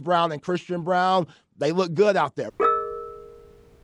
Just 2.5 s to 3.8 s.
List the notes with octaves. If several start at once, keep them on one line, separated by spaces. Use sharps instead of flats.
G#4 A#4 D#5 E6